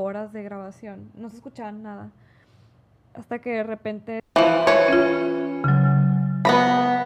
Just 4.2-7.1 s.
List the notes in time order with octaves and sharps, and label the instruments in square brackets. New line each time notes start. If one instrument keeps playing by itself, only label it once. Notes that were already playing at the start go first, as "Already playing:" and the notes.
[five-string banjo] E3 F3
E3 C#5
[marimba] C#4 F4
C#3 F#3
[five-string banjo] B3 A#5 B5